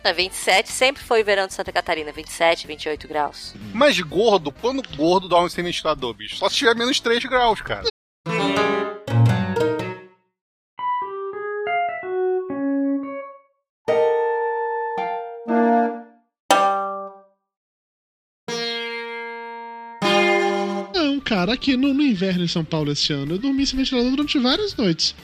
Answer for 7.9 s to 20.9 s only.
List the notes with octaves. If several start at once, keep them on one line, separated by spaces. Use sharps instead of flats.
E3 A3
F#2 G3
G#3
A#2 C#4
G2 F#3
D#4 A#4
F#3
B5
G4
G#4
F5
E5
F#4
C#4
C#5
G4 A#4 D#5 F#5 A5
F5 G5
A#3 D4 E4
G3
A#3
G3 F4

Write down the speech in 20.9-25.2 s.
Não, cara, aqui no, no inverno em São Paulo esse ano, eu dormi sem ventilador durante várias noites.